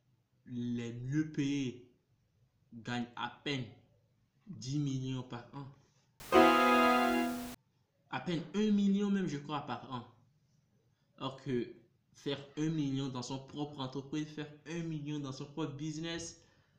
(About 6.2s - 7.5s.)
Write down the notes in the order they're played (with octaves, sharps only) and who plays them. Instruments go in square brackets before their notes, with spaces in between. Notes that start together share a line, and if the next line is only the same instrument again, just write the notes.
[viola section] B3 F5 G#5 [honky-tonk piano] E4 F#4 C5 [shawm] D#6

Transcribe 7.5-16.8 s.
À peine 1 million même, je crois, par an. Alors que faire 1 million dans son propre entreprise, faire 1 million dans son propre business,